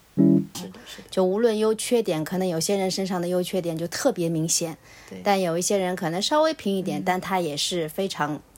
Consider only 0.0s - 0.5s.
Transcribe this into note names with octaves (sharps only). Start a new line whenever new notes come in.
D#3 G3 C#4 E4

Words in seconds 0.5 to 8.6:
是的，是的，就无论优缺点，可能有些人身上的优缺点就特别明显，对但有一些人可能稍微平一点，但他也是非常